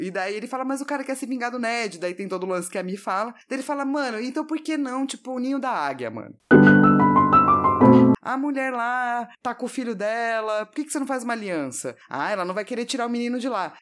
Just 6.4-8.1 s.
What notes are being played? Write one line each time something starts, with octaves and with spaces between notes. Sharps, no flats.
D3 G3 B3 F#6
F#6
E6
B5
C6
E6
D6
C6
B2 A3 C4 B5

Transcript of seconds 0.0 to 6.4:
E daí ele fala, mas o cara quer se vingar do Ned. Daí tem todo o lance que a Mi fala. Daí ele fala, mano, então por que não, tipo, o ninho da águia, mano?